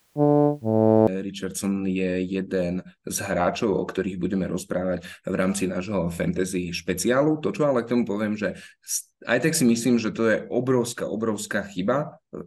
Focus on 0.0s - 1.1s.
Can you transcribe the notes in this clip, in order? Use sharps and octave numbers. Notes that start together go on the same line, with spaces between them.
D3
A2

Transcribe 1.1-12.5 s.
Richardson je jeden z hráčov, o ktorých budeme rozprávať v rámci nášho fantasy špeciálu. To, čo ale k tomu poviem, že aj tak si myslím, že to je obrovská, obrovská chyba,